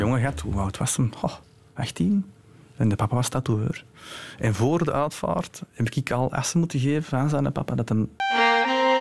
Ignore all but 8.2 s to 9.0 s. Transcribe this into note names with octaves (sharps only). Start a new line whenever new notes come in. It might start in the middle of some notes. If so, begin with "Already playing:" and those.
Already playing: G5
A#3
C4 A#5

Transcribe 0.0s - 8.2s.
jongen gehad, hoe oud was hem? Oh, 18. En de papa was tatoeëur. En voor de uitvaart heb ik al assen moeten geven aan zijn papa dat hij